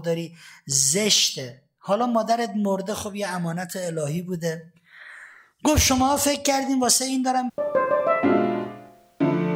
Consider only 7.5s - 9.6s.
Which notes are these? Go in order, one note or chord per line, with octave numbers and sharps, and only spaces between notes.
D5
C5
D5
E5
B2 G#3 D4 F4 F5
D3 F3 A3 E4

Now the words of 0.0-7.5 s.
داری. زشته. حالا مادرت مرده خب یه امانت الهی بوده. گفت شما فکر کردین واسه این دارم